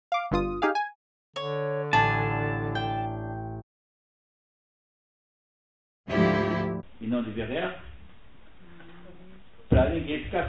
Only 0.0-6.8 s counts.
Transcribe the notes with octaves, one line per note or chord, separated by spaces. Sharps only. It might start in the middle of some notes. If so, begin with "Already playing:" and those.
F5 D6
G1 G2 F4 D#6
D#4 G4 G#4 F5
G#5
D3 C#5
A1 D4 G#5 A5
G5
D2 G#2 F3 E4 G4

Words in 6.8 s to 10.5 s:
e não de Verret? Para ninguém ficar